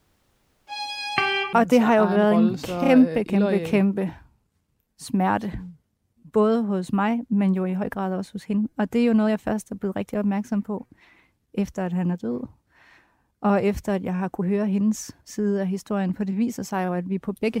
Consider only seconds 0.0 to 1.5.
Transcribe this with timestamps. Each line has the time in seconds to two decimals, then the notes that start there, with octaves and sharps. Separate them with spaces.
0.69 G#5
1.18 G4